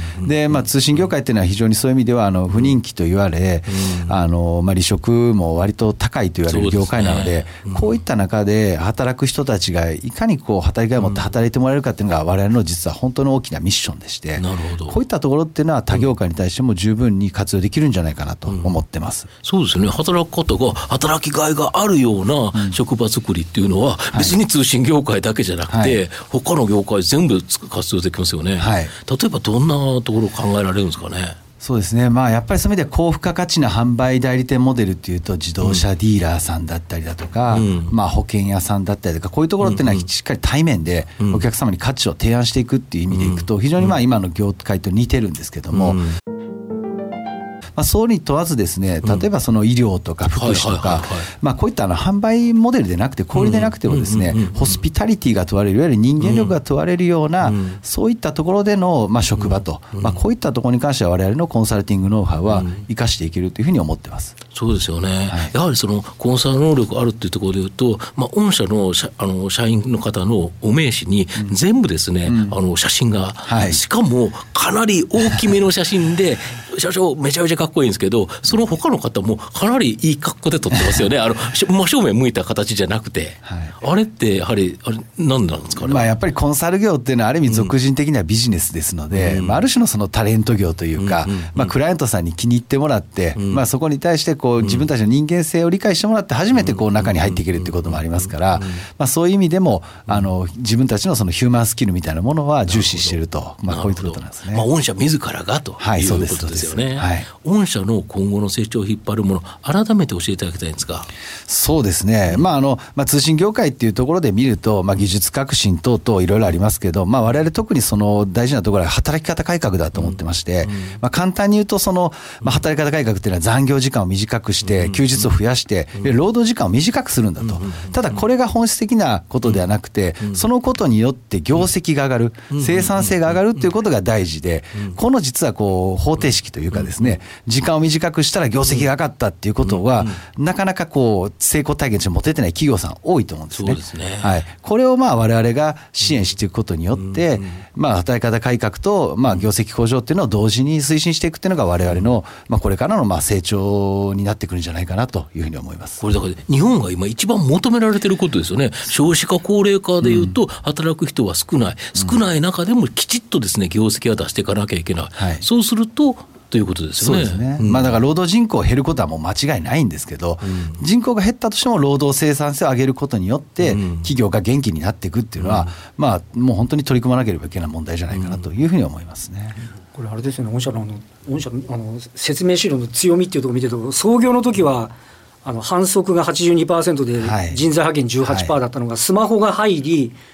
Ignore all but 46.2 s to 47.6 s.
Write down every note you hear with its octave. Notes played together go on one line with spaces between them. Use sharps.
A2 A#4
G3
A2 A4
G4
G3
D5
A2 F5
G5
G3
G5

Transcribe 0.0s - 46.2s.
で、まあ、通信業界っていうのは非常にそういう意味ではあの不人気と言われ、あのまあ、離職も割と高いと言われる業界なので、こういった中で働く人たちがいかにこう働きがいを持って働いてもらえるかっていうのが、われわれの実は本当の大きなミッションでして、こういったところっていうのは、他業界に対しても十分に活用できるんじゃないかなと思ってます、そうですね、働く方が働きがいがあるような職場作りっていうのは、別に通信業界だけじゃなくて、はい、他の業界全部活用できますよね。はい、例えばどんなところ考えられるんですかね？そうですね、まあ、やっぱりそういう意味で高付加価値な販売代理店モデルっていうと、自動車ディーラーさんだったりだとか、うん、まあ、保険屋さんだったりとか、こういうところっていうのは、しっかり対面でお客様に価値を提案していくっていう意味でいくと、非常にまあ今の業界と似てるんですけども、ま